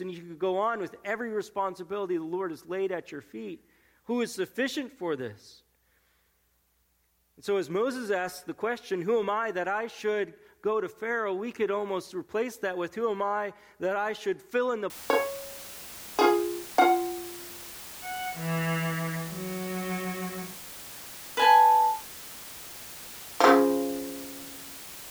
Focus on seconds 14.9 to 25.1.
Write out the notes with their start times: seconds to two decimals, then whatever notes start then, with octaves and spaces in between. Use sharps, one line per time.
15.10 C#5
16.19 F4 G#4
16.78 F4 F#5
18.03 F#5
18.36 E3
19.29 F#3
21.37 B4 G#5 A5
23.40 C#3 F3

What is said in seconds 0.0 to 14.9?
And you could go on with every responsibility the Lord has laid at your feet. Who is sufficient for this? And so, as Moses asks the question, Who am I that I should go to Pharaoh? we could almost replace that with, Who am I that I should fill in the